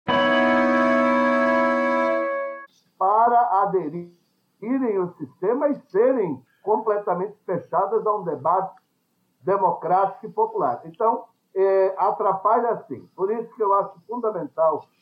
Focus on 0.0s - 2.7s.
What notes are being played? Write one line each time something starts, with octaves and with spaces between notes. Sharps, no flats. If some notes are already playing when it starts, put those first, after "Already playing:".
B3 D#4 E4 C#5 B5